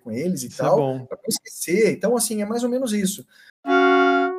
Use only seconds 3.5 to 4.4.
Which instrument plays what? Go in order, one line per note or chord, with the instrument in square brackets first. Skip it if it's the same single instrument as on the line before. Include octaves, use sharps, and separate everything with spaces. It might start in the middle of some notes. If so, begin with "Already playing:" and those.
[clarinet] C#4 [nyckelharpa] F#4 [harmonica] F5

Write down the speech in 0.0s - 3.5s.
com eles e isso é tal, é para não esquecer. Então, assim, é mais ou menos isso.